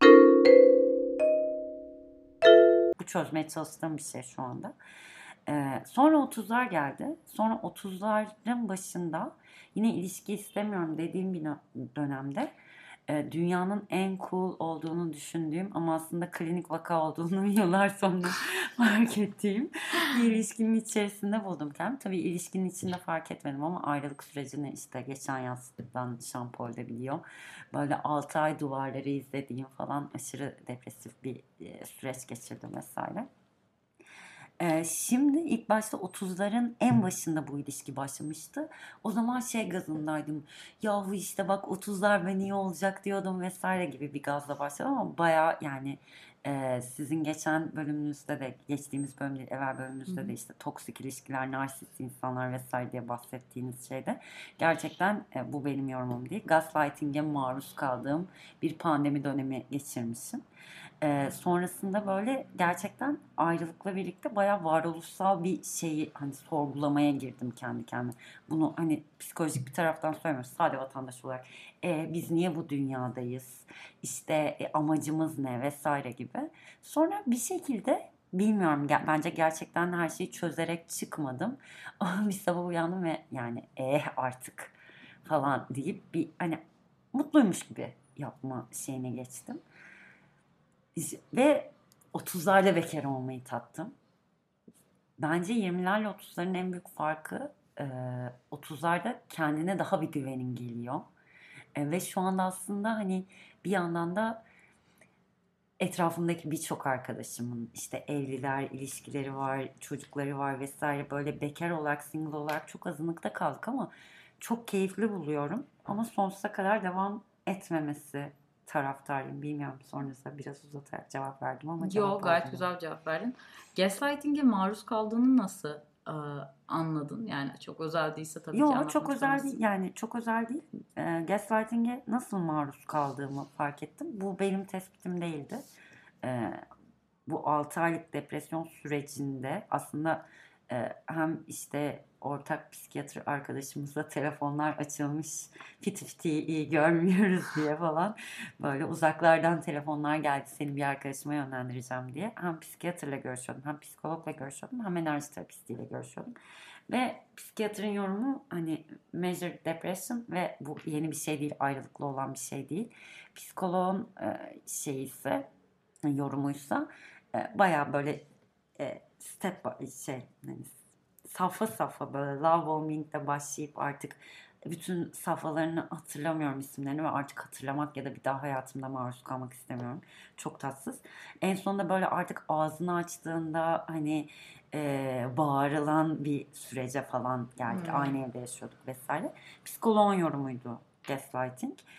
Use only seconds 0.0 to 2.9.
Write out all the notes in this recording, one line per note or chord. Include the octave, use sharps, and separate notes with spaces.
C#4 D#4 F4 A4 A#4 C5
B4 C5
D#5
F4 A4 B4 E5